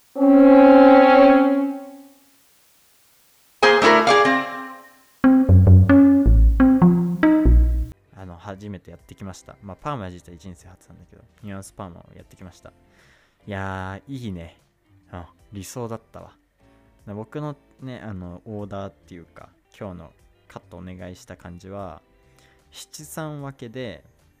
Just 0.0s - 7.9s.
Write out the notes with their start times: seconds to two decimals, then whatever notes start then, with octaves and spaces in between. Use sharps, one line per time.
0.17 C4 C#4
3.63 A#3 G#4 C5 G#5
3.82 A3 D4 E4 F#4 A#4
4.07 G#4 D5 F5
4.25 C4
5.24 C4
5.49 F#2
5.67 F#2
5.89 C#4
6.26 A1
6.60 C4
6.82 F3
7.23 D#4
7.46 A#1